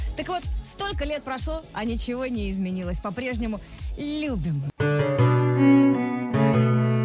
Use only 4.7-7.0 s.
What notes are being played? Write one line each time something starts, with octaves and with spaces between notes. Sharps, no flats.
D3 D4
C#3
B2 D4
C#4
B3
C#3 A3
B2
A3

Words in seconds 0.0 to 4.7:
Так вот, столько лет прошло, а ничего не изменилось. По-прежнему любим.